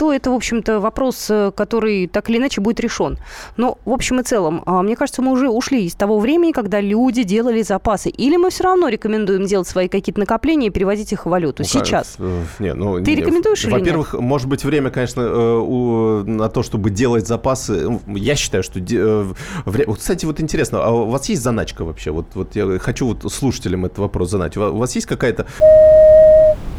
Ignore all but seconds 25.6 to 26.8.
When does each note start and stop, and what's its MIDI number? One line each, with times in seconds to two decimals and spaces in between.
25.61 26.50 75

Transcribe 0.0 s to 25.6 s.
то это, в общем-то, вопрос, э, который так или иначе будет решен. Но, в общем и целом, а, мне кажется, мы уже ушли из того времени, когда люди делали запасы. Или мы все равно рекомендуем делать свои какие-то накопления и переводить их в валюту ну, сейчас? Э, не, ну, Ты не, рекомендуешь или Во-первых, может быть, время, конечно, э, на то, чтобы делать запасы. Ну, я считаю, что... Кстати, вот интересно, а у вас есть заначка вообще? Вот, вот я хочу вот слушателям этот вопрос задать. У вас есть какая-то